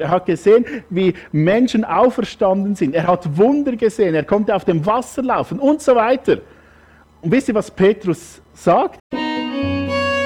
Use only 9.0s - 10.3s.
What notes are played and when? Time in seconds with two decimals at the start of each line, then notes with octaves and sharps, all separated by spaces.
9.12 B3 D#4
9.37 B3
9.50 C#4
9.63 F#2
9.87 B3 C#5